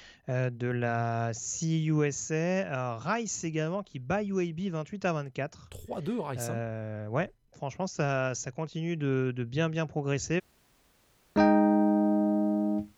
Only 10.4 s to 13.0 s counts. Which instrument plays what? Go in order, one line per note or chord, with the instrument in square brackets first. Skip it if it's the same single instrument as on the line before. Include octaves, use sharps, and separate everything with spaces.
[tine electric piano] G#3 D#4 D#5 G5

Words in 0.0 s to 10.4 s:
euh, de la CUSA. Euh, Rice également qui bat UAB 28 à 24. 3-2 Rice. Hein. Euh, ouais, franchement, ça, ça continue de, bien bien progresser.